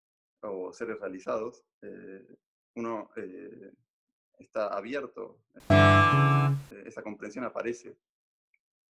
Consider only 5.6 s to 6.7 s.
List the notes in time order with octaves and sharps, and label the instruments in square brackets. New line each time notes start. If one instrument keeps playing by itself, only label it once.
[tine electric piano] G2 E5 [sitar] D3 E3
[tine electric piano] C#3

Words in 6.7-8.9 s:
esa comprensión aparece.